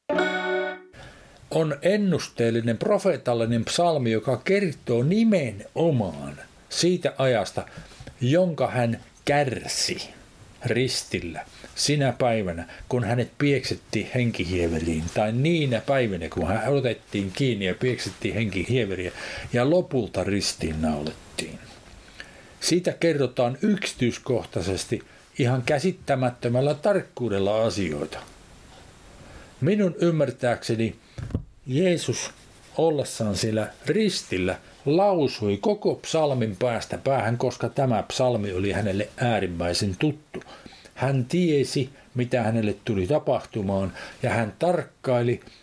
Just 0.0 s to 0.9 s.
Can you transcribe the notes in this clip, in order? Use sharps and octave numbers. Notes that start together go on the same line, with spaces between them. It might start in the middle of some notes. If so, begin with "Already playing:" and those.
F#3 D4 D#4 F#4